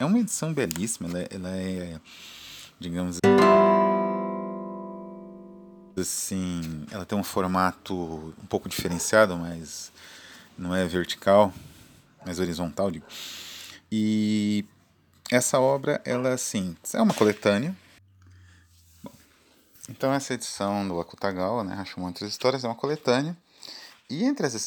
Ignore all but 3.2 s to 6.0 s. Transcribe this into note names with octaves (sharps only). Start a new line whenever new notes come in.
G3 B3
F3 E4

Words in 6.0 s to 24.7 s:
assim, ela tem um formato um pouco diferenciado, mas não é vertical, mas horizontal, digo. E essa obra, ela assim, é uma coletânea. Então essa edição do Akutagawa, né, Rashomon Entre as Histórias, é uma coletânea e entre essas